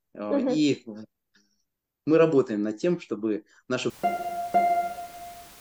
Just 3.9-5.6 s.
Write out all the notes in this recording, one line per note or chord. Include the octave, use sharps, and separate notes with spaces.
F5
F5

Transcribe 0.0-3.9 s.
Угу. И мы работаем над тем, чтобы наше